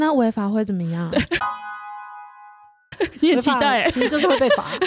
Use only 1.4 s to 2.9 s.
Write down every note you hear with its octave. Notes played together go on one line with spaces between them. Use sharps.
G#5 B5 C6 D#6 F#6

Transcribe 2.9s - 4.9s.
你也期待，其实就是会被罚